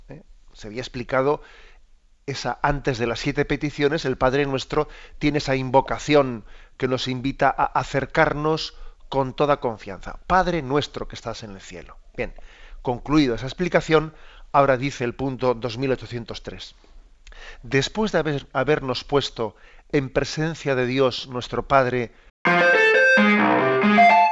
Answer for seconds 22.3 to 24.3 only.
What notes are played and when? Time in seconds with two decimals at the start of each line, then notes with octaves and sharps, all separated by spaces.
22.47 F3
22.61 C5
22.75 A4
22.95 C5
23.17 G#3
23.39 B1
23.60 C3
23.83 G#3
23.98 F5
24.10 A5